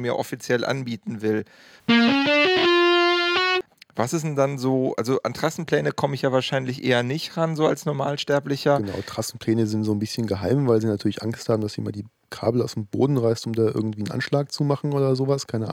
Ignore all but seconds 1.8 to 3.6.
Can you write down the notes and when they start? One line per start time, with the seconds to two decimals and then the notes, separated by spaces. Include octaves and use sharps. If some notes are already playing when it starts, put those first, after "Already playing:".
1.90 A#3
2.08 C#4
2.26 D4
2.45 F#4
2.57 E4
2.63 F4
3.36 F#4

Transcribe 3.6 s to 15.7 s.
was ist denn dann so, also an Trassenpläne komme ich ja wahrscheinlich eher nicht ran, so als Normalsterblicher. Genau, Trassenpläne sind so ein bisschen geheim, weil sie natürlich Angst haben, dass jemand die Kabel aus dem Boden reißt, um da irgendwie einen Anschlag zu machen oder sowas, keine